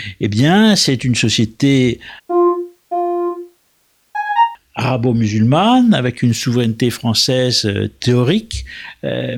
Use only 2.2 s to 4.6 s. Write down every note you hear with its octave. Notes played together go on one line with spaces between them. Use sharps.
F4
F4
G#5
G#5
A#5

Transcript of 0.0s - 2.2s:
eh bien c'est une société